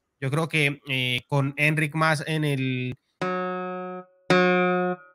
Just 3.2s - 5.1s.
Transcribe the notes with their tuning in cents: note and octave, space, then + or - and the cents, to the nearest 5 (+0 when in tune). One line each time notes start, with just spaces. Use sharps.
F#3 -25
F#3 -45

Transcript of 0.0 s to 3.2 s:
Yo creo que eh, con Enric más en el,